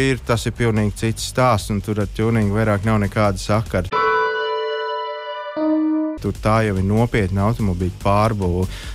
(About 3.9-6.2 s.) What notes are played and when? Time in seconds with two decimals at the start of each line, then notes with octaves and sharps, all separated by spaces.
3.93 A4 B4 D5 C#6
5.57 D#4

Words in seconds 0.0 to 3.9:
ir. Tas ir pilnīgi cits stāsts, un tur ar tuningu vairāk nav nekāda sakara.